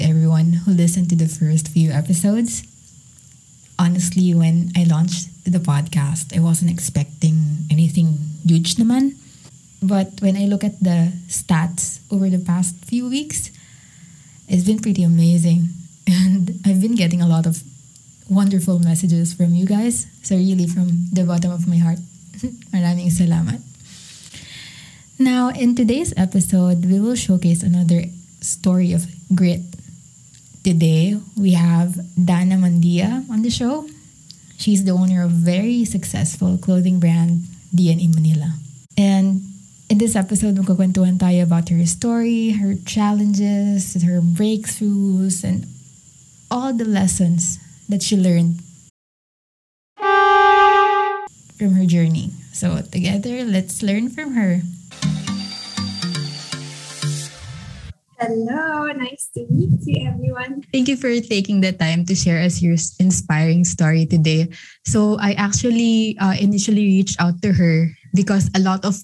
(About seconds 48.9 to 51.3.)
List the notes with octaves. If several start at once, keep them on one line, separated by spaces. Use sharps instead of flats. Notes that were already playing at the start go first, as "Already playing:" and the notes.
G4 G#4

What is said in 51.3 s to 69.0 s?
from her journey. So, together, let's learn from her. Hello, nice to meet you, everyone. Thank you for taking the time to share us your inspiring story today. So, I actually uh, initially reached out to her because a lot of